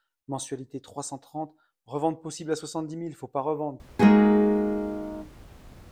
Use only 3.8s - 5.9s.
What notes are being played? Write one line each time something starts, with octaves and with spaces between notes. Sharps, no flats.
G#3 A#3 D#4 F#4 G#4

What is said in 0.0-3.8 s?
Mensualité 330. Revente possible à 70 000, faut pas revendre.